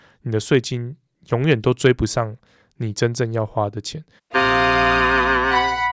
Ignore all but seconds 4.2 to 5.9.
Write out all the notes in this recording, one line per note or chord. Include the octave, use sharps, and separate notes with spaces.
A#1 C3 F5 D#6
F#5 B5